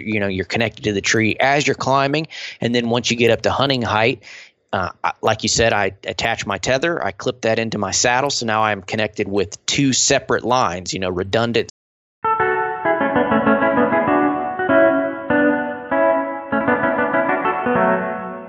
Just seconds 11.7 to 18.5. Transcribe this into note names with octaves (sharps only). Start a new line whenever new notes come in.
A4
F#4 A4
E4 G#4
A3 C#4
B3 D4
A3 C#4
A3 C#4
C#4 E4
B3 D4
E4 G#4
D4 F#4
F#4
C#4 E4
B3 D4
C#4 E4
A3 C#4
E4
B3 D4
C#4 E4
B3 D4
C#4 E4
D4 F#4
F#4 A4
B3
F#3 A3